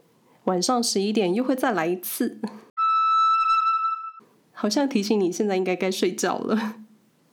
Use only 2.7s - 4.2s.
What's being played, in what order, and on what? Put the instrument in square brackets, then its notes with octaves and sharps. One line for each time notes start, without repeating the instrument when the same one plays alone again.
[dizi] E6